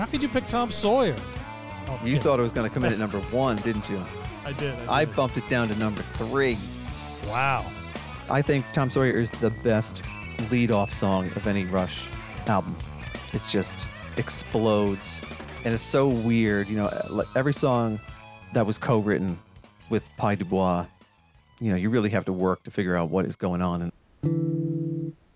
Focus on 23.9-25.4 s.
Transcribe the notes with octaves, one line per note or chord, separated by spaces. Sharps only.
D3 E3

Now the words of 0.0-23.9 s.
How could you pick Tom Sawyer? Oh, you thought it was going to come in at number one, didn't you? I did. I, did. I bumped it down to number three. Wow. I think Tom Sawyer is the best lead-off song of any Rush album. It just explodes, and it's so weird. You know, uh, every song that was co-written with Pye Dubois, you know, you really have to work to figure out what is going on in